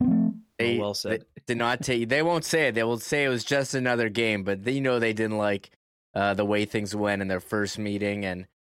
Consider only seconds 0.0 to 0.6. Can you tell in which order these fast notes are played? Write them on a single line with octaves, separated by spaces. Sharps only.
B3 C4 F3 A3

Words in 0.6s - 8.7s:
they well said. they did not take. They won't say it. They will say it was just another game, but they know they didn't like uh, the way things went in their first meeting, and